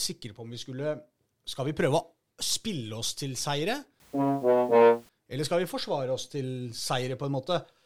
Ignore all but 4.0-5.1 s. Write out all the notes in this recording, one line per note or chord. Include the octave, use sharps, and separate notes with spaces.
C#3
B2
A#2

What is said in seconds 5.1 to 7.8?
eller skal vi forsvare oss til seire, på en måte?